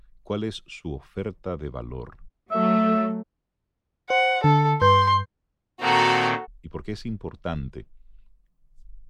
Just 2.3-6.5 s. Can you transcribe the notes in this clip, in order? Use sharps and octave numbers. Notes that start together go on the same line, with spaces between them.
F#3 A3 E5
C5 F#5
D3 A4
G2 B4 C6 G6
A#2 D#3 C4 F#4 A4 A#5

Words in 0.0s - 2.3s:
¿Cuál es su oferta de valor?